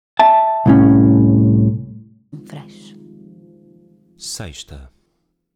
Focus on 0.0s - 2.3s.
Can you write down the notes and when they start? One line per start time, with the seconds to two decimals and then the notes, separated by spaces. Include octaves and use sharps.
0.19 E5 A5
0.66 C2 A2 C#4